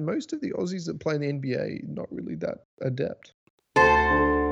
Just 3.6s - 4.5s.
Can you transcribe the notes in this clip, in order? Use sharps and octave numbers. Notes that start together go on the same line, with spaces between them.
D2 A4 C5
D3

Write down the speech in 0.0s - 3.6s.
Most of the Aussies that play in the NBA, not really that adept.